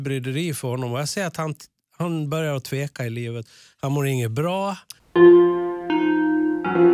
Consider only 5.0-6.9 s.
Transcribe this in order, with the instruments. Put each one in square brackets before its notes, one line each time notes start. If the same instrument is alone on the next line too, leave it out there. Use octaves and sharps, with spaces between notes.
[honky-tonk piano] F3 [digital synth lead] F4
[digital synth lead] D#4
[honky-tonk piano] F#3 [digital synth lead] C#4
[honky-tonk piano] F3